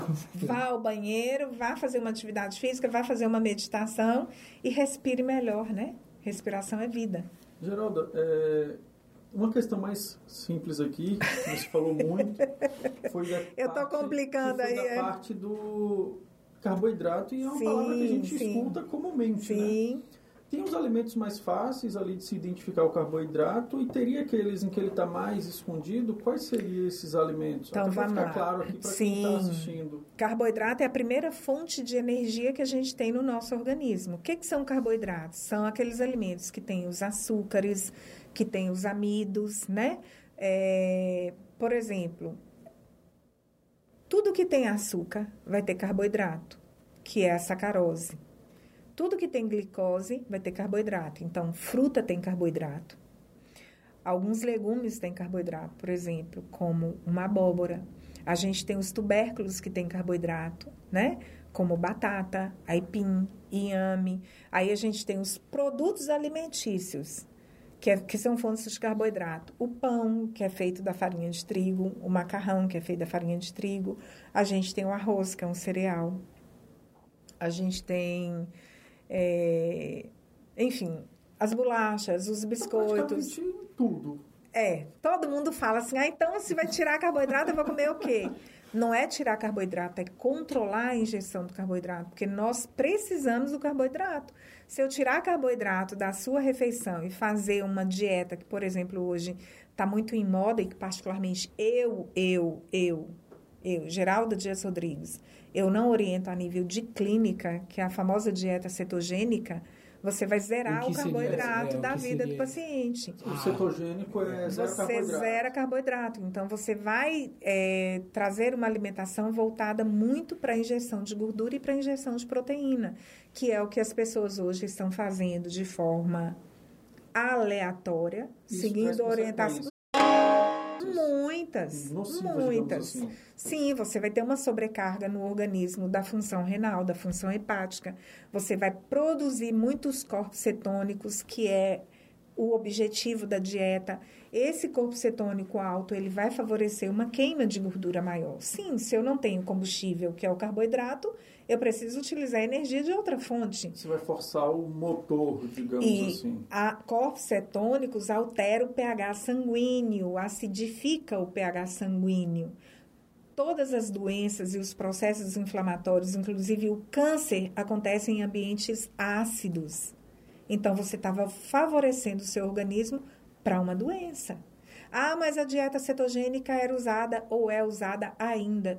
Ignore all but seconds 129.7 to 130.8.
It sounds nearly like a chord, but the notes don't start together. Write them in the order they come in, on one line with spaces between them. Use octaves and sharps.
C#4 D#3 G#3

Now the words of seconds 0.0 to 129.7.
com certeza. Vá ao banheiro, vá fazer uma atividade física, vá fazer uma meditação e respire melhor, né? Respiração é vida. Geralda, é, uma questão mais simples aqui, que você falou muito, foi da Eu tô parte- complicando que foi aí, da é. parte do carboidrato e é uma Sim, palavra que a gente sim. escuta comumente, né? Sim. Tem os alimentos mais fáceis ali de se identificar o carboidrato e teria aqueles em que ele está mais escondido. Quais seriam esses alimentos? Então, Até vamos ficar claro aqui para quem está assistindo. Carboidrato é a primeira fonte de energia que a gente tem no nosso organismo. O que, que são carboidratos? São aqueles alimentos que têm os açúcares, que têm os amidos, né? É, por exemplo, tudo que tem açúcar vai ter carboidrato, que é a sacarose. Tudo que tem glicose vai ter carboidrato. Então, fruta tem carboidrato. Alguns legumes têm carboidrato, por exemplo, como uma abóbora. A gente tem os tubérculos que têm carboidrato, né? Como batata, aipim, inhame. Aí a gente tem os produtos alimentícios, que, é, que são fontes de carboidrato. O pão, que é feito da farinha de trigo. O macarrão, que é feito da farinha de trigo. A gente tem o arroz, que é um cereal. A gente tem... É, enfim, as bolachas, os biscoitos. tudo. É, todo mundo fala assim, ah, então se vai tirar carboidrato, eu vou comer o quê? Não é tirar carboidrato, é controlar a ingestão do carboidrato, porque nós precisamos do carboidrato. Se eu tirar carboidrato da sua refeição e fazer uma dieta que, por exemplo, hoje está muito em moda e que particularmente eu, eu, eu, eu, Geralda Dias Rodrigues, eu não oriento a nível de clínica, que é a famosa dieta cetogênica, você vai zerar o, o carboidrato é, da vida seria? do paciente. O cetogênico é zero você carboidrato. Você zera carboidrato. Então, você vai é, trazer uma alimentação voltada muito para a injeção de gordura e para a injeção de proteína, que é o que as pessoas hoje estão fazendo de forma aleatória, Isso seguindo orientações.